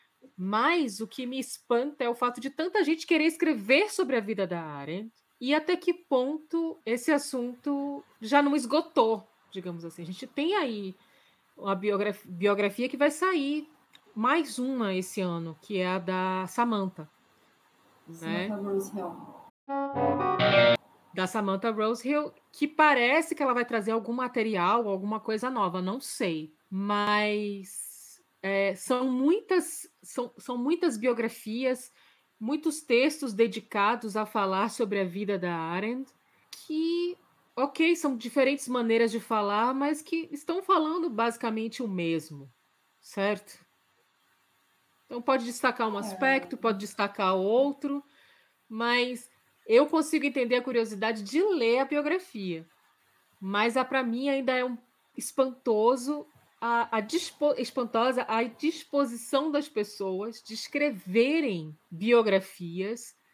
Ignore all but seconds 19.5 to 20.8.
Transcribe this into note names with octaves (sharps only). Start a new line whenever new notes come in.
C#4
G2 C#3 B3
F#4 G4 D#6
B1 D#5 G5
A#2 A#3 D5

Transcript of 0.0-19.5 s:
Mas o que me espanta é o fato de tanta gente querer escrever sobre a vida da Arendt e até que ponto esse assunto já não esgotou, digamos assim. A gente tem aí uma biografia, biografia que vai sair, mais uma esse ano, que é a da Samantha. Né? Rosehill.